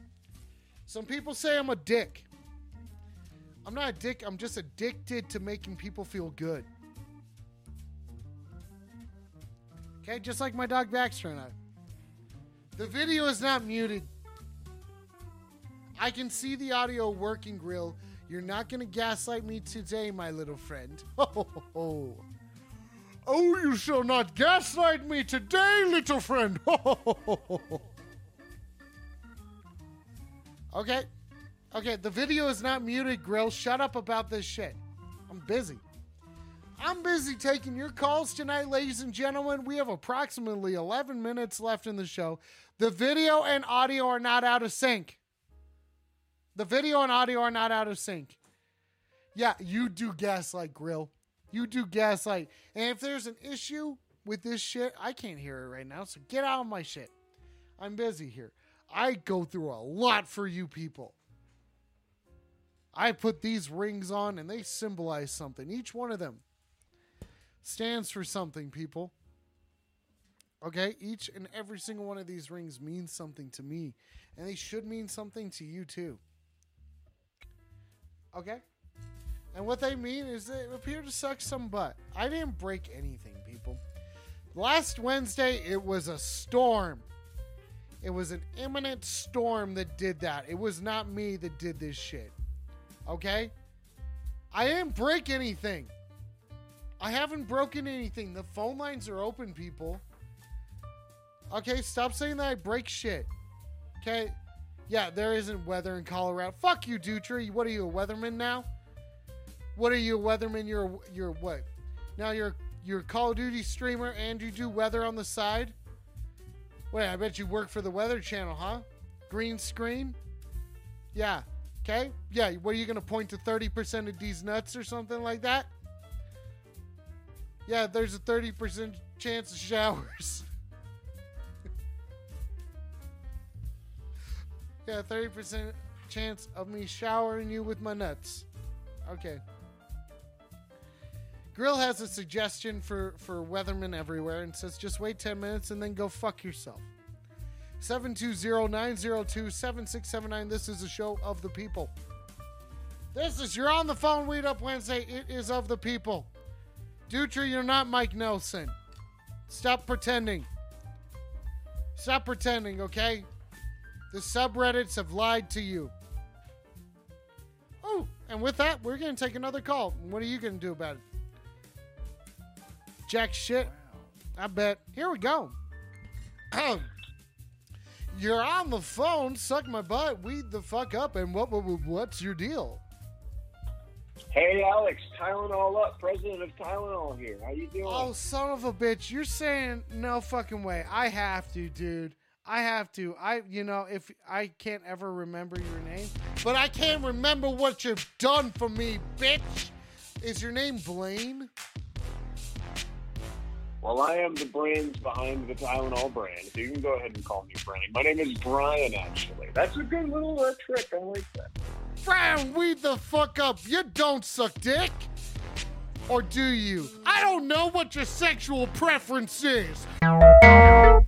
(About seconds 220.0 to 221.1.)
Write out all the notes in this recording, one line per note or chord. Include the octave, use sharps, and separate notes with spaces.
E3
B1 E5
E2 G#3 A#3 B6 C#7
B1
F#1 A4